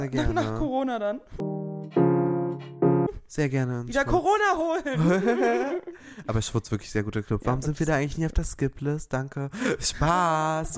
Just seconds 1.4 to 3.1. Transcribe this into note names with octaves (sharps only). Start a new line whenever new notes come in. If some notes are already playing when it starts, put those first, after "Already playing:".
Already playing: D#3 G3
C#3 F3
C#3 F3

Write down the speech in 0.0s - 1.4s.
sehr gerne. Nach Corona dann.